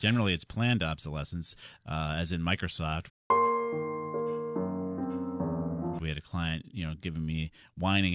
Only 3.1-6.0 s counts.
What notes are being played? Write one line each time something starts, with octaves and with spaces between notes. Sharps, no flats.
A#3 C6
D#3
A#3
F#2
C4
E2
F3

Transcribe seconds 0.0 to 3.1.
generally it's planned obsolescence. Uh, as in Microsoft,